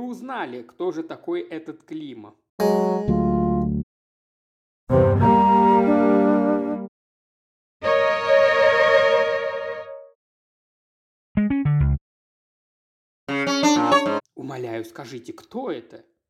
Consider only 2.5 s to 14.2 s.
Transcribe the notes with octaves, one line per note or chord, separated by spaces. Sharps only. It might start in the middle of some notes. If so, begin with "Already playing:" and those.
F#3 G#3
D2 F#3 A3 F4
E2 G2 C3 C5
G3 A#3 A#5
D4
A#4 C#5 D#5
G#3
C#4
D3
C#2
C#3
C#4
D4
A#2
C#5
G#2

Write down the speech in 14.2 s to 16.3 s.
Умоляю, скажите, кто это?